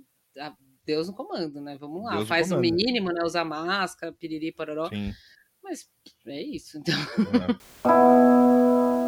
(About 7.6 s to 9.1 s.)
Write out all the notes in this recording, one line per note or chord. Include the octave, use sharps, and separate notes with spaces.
B2 E4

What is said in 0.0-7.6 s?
a- Deus no comando, né? Vamos lá, Deus faz o mínimo, né? Usar máscara, piriri, pororó. Sim. Mas é isso, então. é.